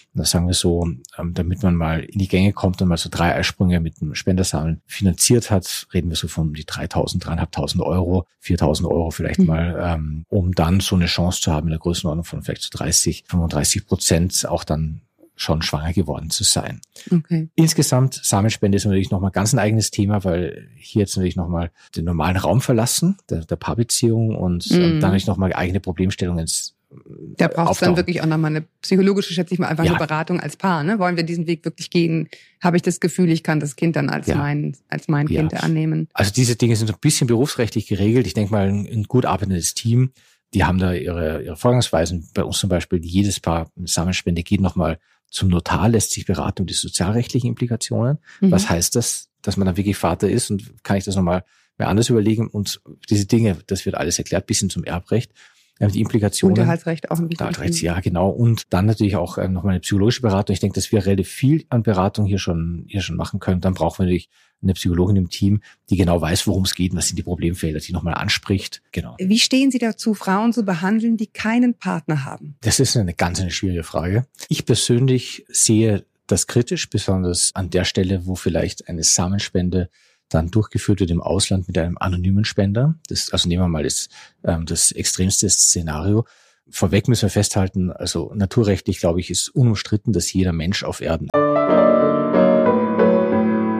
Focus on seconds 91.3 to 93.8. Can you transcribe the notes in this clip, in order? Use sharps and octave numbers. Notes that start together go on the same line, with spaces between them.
D3 D5
E5
F#3 A#3 D#4
D5
D3
F#3 A#3 D#4
A2 B4
F#3 A3 B4
A2